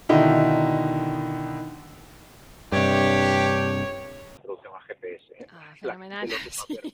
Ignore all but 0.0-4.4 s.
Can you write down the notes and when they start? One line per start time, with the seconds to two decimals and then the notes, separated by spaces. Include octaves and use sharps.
0.09 B2 D3 D#3 D#4 E4
2.72 G2 C3 D4 G4 C#5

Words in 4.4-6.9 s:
introducción al GPS. ¿eh? Ah, fenomenal. Sí,